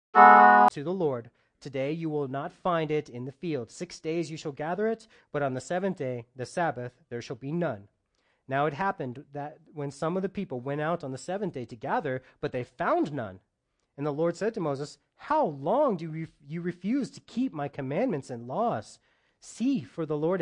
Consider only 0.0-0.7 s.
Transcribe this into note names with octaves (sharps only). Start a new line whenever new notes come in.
G#3 B3 F#4 A4
F#4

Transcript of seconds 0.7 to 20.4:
to the Lord. Today you will not find it in the field. Six days you shall gather it, but on the seventh day, the Sabbath, there shall be none. Now it happened that when some of the people went out on the seventh day to gather, but they found none. And the Lord said to Moses, How long do you refuse to keep my commandments and laws? See, for the Lord